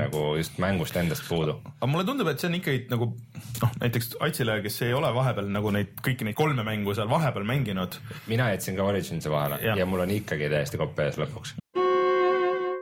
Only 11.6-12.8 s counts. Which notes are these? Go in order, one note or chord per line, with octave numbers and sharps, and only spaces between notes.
F#4 C5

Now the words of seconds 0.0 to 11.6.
nagu just mängust endast puudu. aga mulle tundub, et see on ikkagi nagu noh, näiteks Aitsile, kes ei ole vahepeal nagu neid kõiki neid kolme mängu seal vahepeal mänginud. mina jätsin ka Originsi vahele ja. ja mul on ikkagi täiesti kopp ees lõpuks.